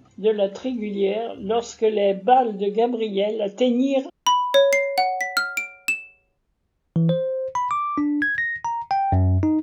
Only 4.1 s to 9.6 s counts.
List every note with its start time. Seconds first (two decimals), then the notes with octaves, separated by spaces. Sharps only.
4.27 B5
4.54 C#5
4.73 C7
4.98 F#5
5.21 B6
5.37 F6
5.57 D7
5.88 E7
6.96 E3
7.09 C5
7.55 B5
7.71 D6
7.98 D4
8.22 G#6
8.38 A#6
8.65 A#5
8.91 G5
9.12 F#2
9.43 D#4